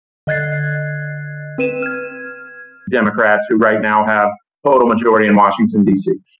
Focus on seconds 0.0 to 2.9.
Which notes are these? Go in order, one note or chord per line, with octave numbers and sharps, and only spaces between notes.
D3 D#5 F#6 G#6 A6 C7
C4 B4 D#7 E7
F6 G#6